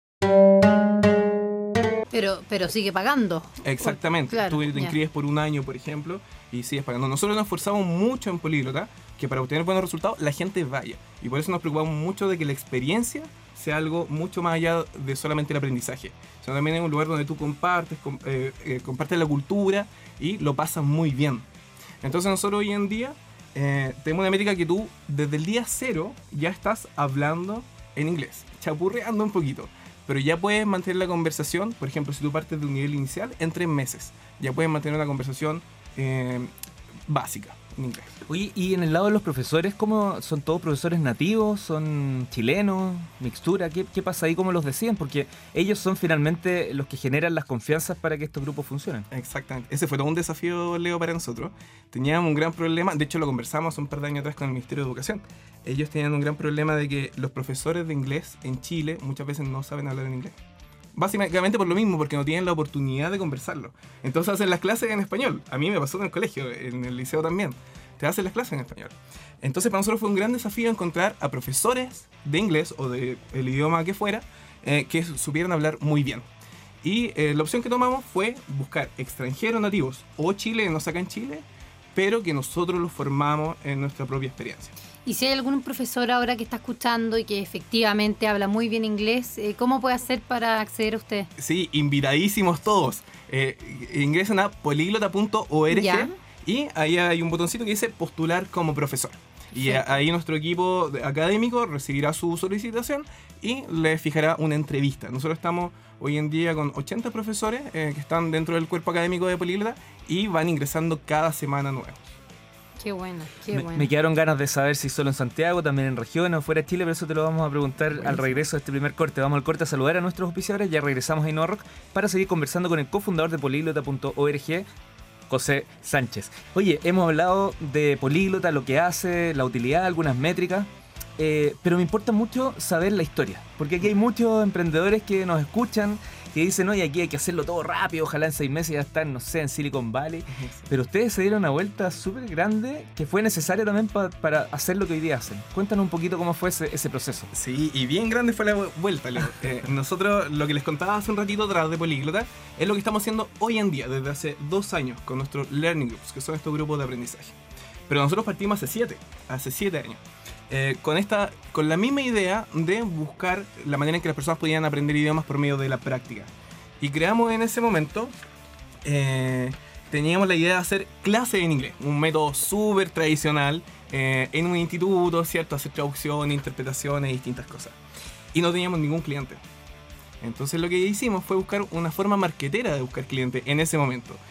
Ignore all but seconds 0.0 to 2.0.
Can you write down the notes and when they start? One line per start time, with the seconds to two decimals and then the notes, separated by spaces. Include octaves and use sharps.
0.22 G3
0.62 G#3
1.03 G#3
1.75 A#3
1.83 A3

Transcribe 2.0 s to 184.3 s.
Pero, pero sigue pagando. Exactamente. Claro, Tú te inscribes por un año, por ejemplo, y sigues pagando. Nosotros nos esforzamos mucho en Políglota que para obtener buenos resultados la gente vaya. Y por eso nos preocupamos mucho de que la experiencia sea algo mucho más allá de solamente el aprendizaje. Sino también es un lugar donde tú compartes, com- eh, eh, compartes la cultura y lo pasas muy bien. Entonces nosotros hoy en día eh, tenemos una métrica que tú desde el día cero ya estás hablando en inglés, chapurreando un poquito. Pero ya puedes mantener la conversación, por ejemplo, si tú partes de un nivel inicial, en tres meses. Ya puedes mantener una conversación eh, básica inglés. Oye, y en el lado de los profesores, ¿cómo son todos profesores nativos? ¿Son chilenos? ¿Mixtura? ¿Qué, qué pasa ahí? ¿Cómo los decían? Porque ellos son finalmente los que generan las confianzas para que estos grupos funcionen. Exactamente. Ese fue todo un desafío, Leo, para nosotros. Teníamos un gran problema, de hecho lo conversamos un par de años atrás con el Ministerio de Educación. Ellos tenían un gran problema de que los profesores de inglés en Chile muchas veces no saben hablar en inglés. Básicamente por lo mismo, porque no tienen la oportunidad de conversarlo. Entonces hacen las clases en español. A mí me pasó en el colegio, en el liceo también. Te hacen las clases en español. Entonces para nosotros fue un gran desafío encontrar a profesores de inglés o del idioma que fuera eh, que supieran hablar muy bien. Y eh, la opción que tomamos fue buscar extranjeros nativos o chilenos acá en Chile, pero que nosotros los formamos en nuestra propia experiencia. Y si hay algún profesor ahora que está escuchando y que efectivamente habla muy bien inglés, eh, ¿cómo puede hacer para acceder a usted? Sí, invitadísimos todos. Eh, ingresen a poliglota.org y ahí hay un botoncito que dice postular como profesor. Y ahí nuestro equipo académico recibirá su solicitación y le fijará una entrevista. Nosotros estamos hoy en día con 80 profesores eh, que están dentro del cuerpo académico de Políglota y van ingresando cada semana nuevos. Qué bueno, qué Me, bueno. me quedaron ganas de saber si solo en Santiago, también en regiones o fuera de Chile, pero eso te lo vamos a preguntar al regreso de este primer corte. Vamos al corte a saludar a nuestros auspiciadores, ya regresamos a Innova Rock para seguir conversando con el cofundador de políglota.org, José Sánchez. Oye, hemos hablado de Políglota, lo que hace, la utilidad, algunas métricas, eh, pero me importa mucho saber la historia, porque aquí hay muchos emprendedores que nos escuchan, que dicen, oye, aquí hay que hacerlo todo rápido, ojalá en seis meses ya están, no sé, en Silicon Valley. Pero ustedes se dieron una vuelta súper grande que fue necesaria también pa- para hacer lo que hoy día hacen. Cuéntanos un poquito cómo fue ese, ese proceso. Sí, y bien grande fue la vu- vuelta, Leo. Eh, nosotros, lo que les contaba hace un ratito atrás de Políglota, es lo que estamos haciendo hoy en día, desde hace dos años, con nuestros Learning Groups, que son estos grupos de aprendizaje. Pero nosotros partimos hace siete, hace siete años. Eh, con, esta, con la misma idea de buscar la manera en que las personas podían aprender idiomas por medio de la práctica. Y creamos en ese momento, eh, teníamos la idea de hacer clases en inglés, un método súper tradicional eh, en un instituto, ¿cierto? Hacer traducciones, interpretaciones, distintas cosas. Y no teníamos ningún cliente. Entonces lo que hicimos fue buscar una forma marquetera de buscar clientes en ese momento.